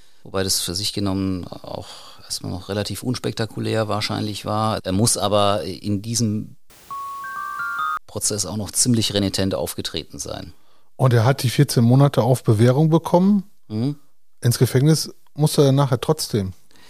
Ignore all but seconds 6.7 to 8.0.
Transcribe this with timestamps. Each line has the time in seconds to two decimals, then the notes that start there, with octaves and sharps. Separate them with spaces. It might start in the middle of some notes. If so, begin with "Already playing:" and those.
6.91 C#6
7.24 G6
7.36 D6
7.59 F6
7.79 D#6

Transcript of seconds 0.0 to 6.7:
Wobei das für sich genommen auch erstmal noch relativ unspektakulär wahrscheinlich war. Er muss aber in diesem